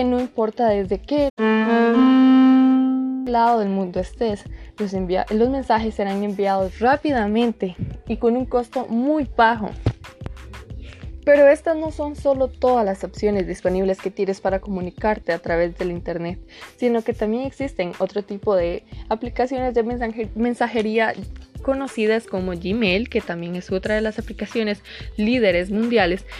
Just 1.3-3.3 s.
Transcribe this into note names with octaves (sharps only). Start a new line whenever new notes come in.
A3
A#3
C4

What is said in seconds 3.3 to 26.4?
lado del mundo estés, los, los mensajes serán enviados rápidamente y con un costo muy bajo. Pero estas no son solo todas las opciones disponibles que tienes para comunicarte a través del Internet, sino que también existen otro tipo de aplicaciones de mensajería conocidas como Gmail, que también es otra de las aplicaciones líderes mundiales,